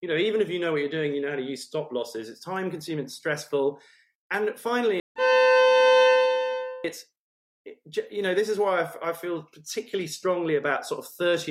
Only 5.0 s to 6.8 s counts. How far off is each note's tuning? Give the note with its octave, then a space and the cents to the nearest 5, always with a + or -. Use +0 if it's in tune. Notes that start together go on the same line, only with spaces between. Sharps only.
C5 -35 A5 +30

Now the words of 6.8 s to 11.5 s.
it's you know this is why I, feel particularly strongly about sort of 30